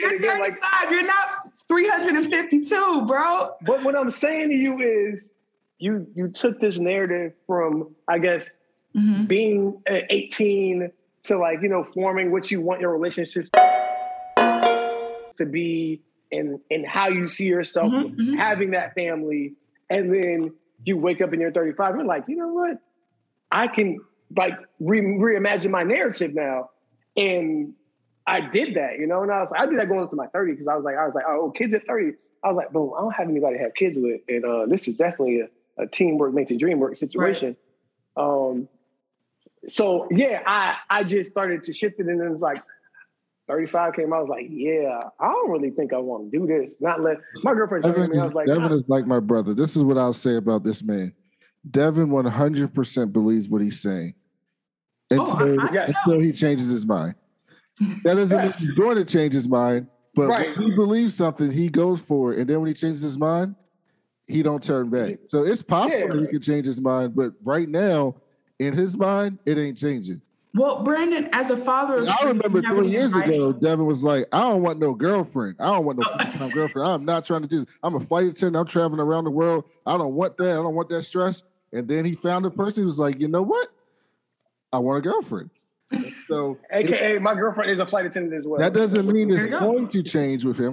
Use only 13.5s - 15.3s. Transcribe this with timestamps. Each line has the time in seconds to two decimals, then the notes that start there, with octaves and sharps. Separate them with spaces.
13.54 D#5 F#5
14.37 A#3 F4 B4
14.63 A#4 F5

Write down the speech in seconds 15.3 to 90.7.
to be and and how you see yourself mm-hmm, mm-hmm. having that family and then you wake up and you're 35 you're like you know what i can like re- reimagine my narrative now and i did that you know and i was i did that going into my 30 because i was like i was like oh kids at 30 i was like boom i don't have anybody to have kids with and uh, this is definitely a, a teamwork makes the dream work situation right. um so yeah, I I just started to shift it, and then it's like 35 came. Out. I was like, yeah, I don't really think I want to do this. Not let my girlfriend told me. I was like, Devin is like my brother. This is what I'll say about this man. Devin 100 percent believes what he's saying until, oh, I, I until he changes his mind. That doesn't yes. mean he's going to change his mind, but right. when he believes something, he goes for it, and then when he changes his mind, he don't turn back. So it's possible yeah. he can change his mind, but right now in his mind, it ain't changing. Well, Brandon, as a father, I remember three years ago, Devin was like, "I don't want no girlfriend. I don't want no oh. girlfriend. I'm not trying to do this. I'm a flight attendant. I'm traveling around the world. I don't want that. I don't want that stress." And then he found a person who was like, "You know what? I want a girlfriend." So, AKA, my girlfriend is a flight attendant as well. That doesn't mean it's going to change with him